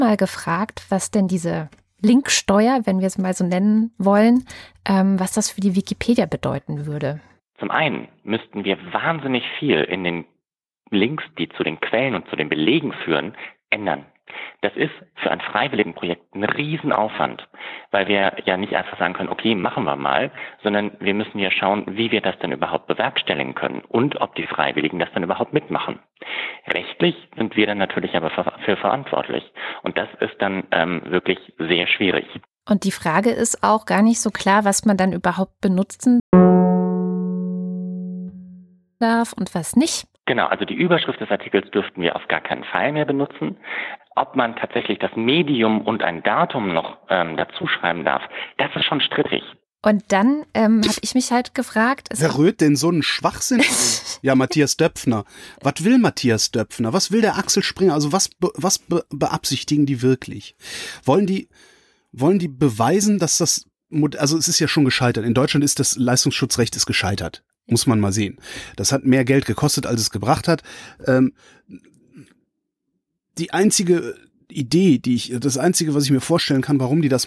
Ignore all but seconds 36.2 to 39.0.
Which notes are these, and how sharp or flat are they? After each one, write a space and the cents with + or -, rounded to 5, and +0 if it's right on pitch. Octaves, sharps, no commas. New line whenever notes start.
F#3 -30 A4 +0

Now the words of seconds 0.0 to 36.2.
mal gefragt, was denn diese Linksteuer, wenn wir es mal so nennen wollen, ähm, was das für die Wikipedia bedeuten würde. Zum einen müssten wir wahnsinnig viel in den Links, die zu den Quellen und zu den Belegen führen, ändern. Das ist für ein Freiwilligenprojekt ein Riesenaufwand, weil wir ja nicht einfach sagen können, okay, machen wir mal, sondern wir müssen ja schauen, wie wir das denn überhaupt bewerkstelligen können und ob die Freiwilligen das dann überhaupt mitmachen. Rechtlich sind wir dann natürlich aber für verantwortlich und das ist dann ähm, wirklich sehr schwierig. Und die Frage ist auch gar nicht so klar, was man dann überhaupt benutzen